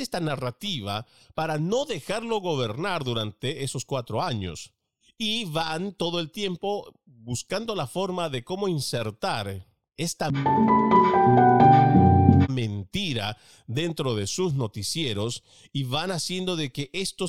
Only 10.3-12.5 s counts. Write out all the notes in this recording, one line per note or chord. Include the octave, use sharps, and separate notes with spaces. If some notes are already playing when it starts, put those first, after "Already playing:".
Already playing: C#3
A5
A3
B5
F#3 B5
G5
B2
F#5
D3 G5
F#2
C#3